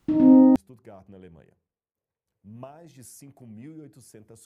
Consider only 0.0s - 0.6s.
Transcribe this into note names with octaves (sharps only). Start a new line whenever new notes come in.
D#4
C4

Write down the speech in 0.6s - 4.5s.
de Stuttgart, na Alemanha mais de 5.800